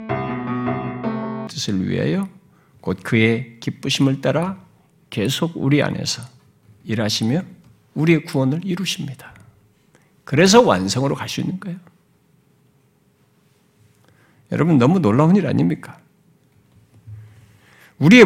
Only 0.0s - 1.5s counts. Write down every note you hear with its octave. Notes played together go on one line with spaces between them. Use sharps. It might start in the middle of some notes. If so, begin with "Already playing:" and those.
Already playing: A3
C2
B2
B2
C2
B2
C3 A3
C3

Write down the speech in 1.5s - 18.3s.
뜻을 위하여 곧 그의 기쁘심을 따라 계속 우리 안에서 일하시며 우리의 구원을 이루십니다. 그래서 완성으로 갈수 있는 거예요. 여러분 너무 놀라운 일 아닙니까? 우리의